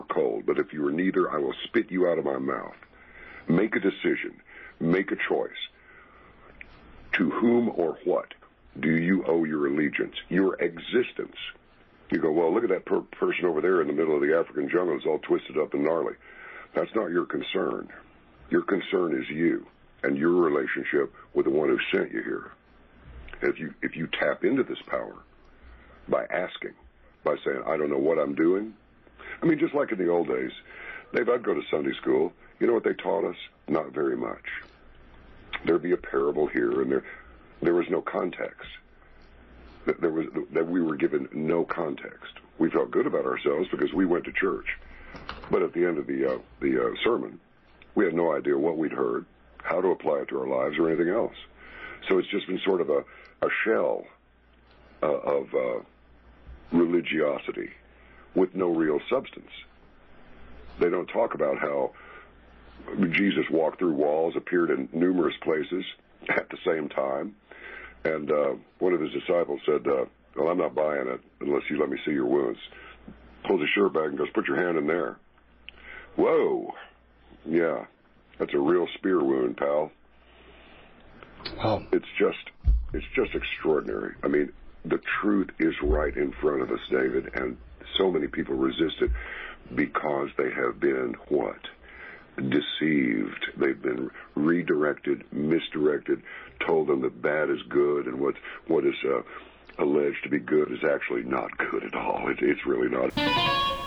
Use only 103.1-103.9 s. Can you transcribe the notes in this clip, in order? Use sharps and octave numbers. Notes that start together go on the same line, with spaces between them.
D4
B4
F4
C#5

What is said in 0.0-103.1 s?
cold, but if you are neither, I will spit you out of my mouth. Make a decision. Make a choice. To whom or what do you owe your allegiance? Your existence. You go, well, look at that per- person over there in the middle of the African jungle. It's all twisted up and gnarly. That's not your concern. Your concern is you and your relationship with the one who sent you here. If you if you tap into this power by asking, by saying, I don't know what I'm doing. I mean, just like in the old days, Dave, I'd go to Sunday school. You know what they taught us? Not very much. There'd be a parable here, and there there was no context. There was that we were given no context. We felt good about ourselves because we went to church. But at the end of the uh, the uh, sermon, we had no idea what we'd heard, how to apply it to our lives, or anything else. So it's just been sort of a a shell uh, of uh, religiosity with no real substance. They don't talk about how Jesus walked through walls, appeared in numerous places at the same time, and uh, one of his disciples said, uh, "Well, I'm not buying it unless you let me see your wounds." Pulls his shirt back and goes, "Put your hand in there." Whoa. Yeah. That's a real spear wound, pal. Wow. It's just, it's just extraordinary. I mean, the truth is right in front of us, David, and so many people resist it because they have been what? Deceived. They've been redirected, misdirected, told them that bad is good and what, what is, uh, alleged to be good is actually not good at all. It, it's really not.